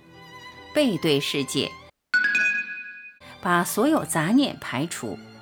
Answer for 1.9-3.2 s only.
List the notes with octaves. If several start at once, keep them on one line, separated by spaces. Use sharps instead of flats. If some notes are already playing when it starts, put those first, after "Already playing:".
F#6
G#6
D#7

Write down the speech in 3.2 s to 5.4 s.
把所有杂念排除，